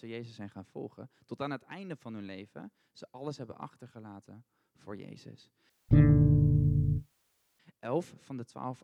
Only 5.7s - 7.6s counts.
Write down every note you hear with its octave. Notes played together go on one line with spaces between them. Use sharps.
F#1 A#2 D3 D#3